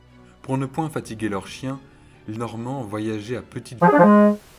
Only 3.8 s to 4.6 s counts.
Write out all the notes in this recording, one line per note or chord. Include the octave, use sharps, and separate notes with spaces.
F3
G#4
D4
F3
G#3